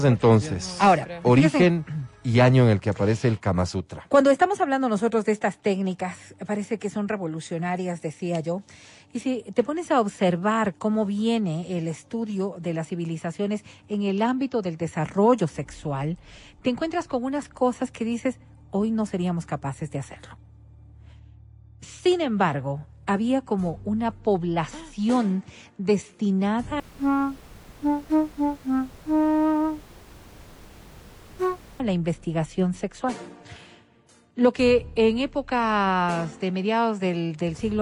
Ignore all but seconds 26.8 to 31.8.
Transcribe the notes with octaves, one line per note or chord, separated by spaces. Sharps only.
C#4
D4
D#4
D4
C4
D#4
F#4